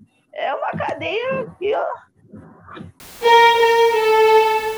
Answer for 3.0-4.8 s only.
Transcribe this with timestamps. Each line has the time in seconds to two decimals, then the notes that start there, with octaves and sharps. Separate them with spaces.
3.23 A#4
3.58 A#4
3.94 A4